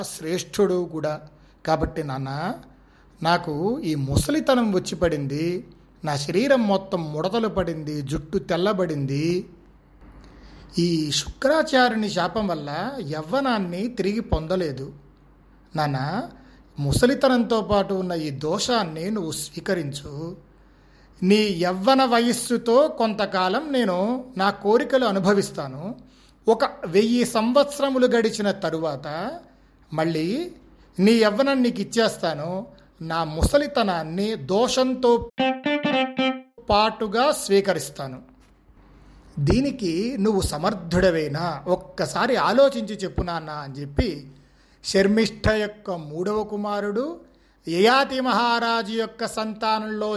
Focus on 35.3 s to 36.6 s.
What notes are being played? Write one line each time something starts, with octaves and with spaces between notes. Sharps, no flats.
C4
D4
D4
C4
C4